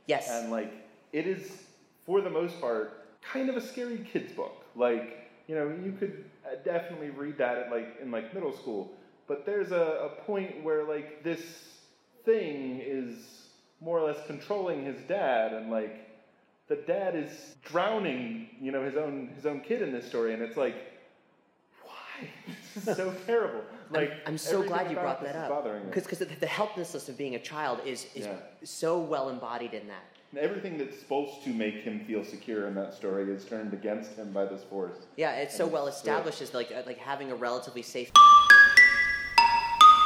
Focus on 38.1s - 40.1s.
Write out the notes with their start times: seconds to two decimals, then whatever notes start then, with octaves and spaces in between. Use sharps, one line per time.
38.16 D6
38.50 G#6
38.77 B6
39.38 A#5
39.81 D#6